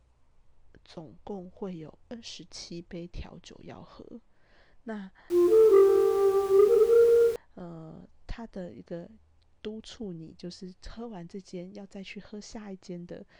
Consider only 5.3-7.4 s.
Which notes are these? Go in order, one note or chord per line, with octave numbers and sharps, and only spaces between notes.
F4
A4
G4
G#4
A#4
A4
A#4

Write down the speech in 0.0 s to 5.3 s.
总共会有二十七杯调酒要喝。那